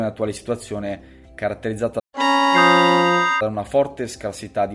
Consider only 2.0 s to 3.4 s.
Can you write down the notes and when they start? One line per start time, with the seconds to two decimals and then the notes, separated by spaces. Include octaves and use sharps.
2.17 C#4 A#5 B5
2.55 F3 D#6 G6 C7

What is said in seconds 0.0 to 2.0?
nell'attuale situazione caratterizzata